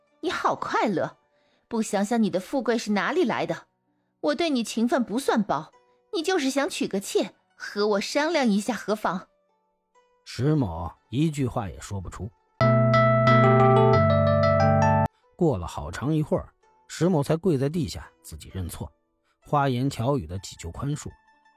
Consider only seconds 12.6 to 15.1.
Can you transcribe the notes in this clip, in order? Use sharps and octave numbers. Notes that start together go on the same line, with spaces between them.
B2 A3 E5
E5
B2 A3 E5
G4
G4
A4
G2 D3 A3 E5
D5
D5
E5
G2 D3 A3 G5
A5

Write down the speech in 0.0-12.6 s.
你好快乐，不想想你的富贵是哪里来的？”我对你情分不算薄，你就是想娶个妾，和我商量一下何妨？石某一句话也说不出。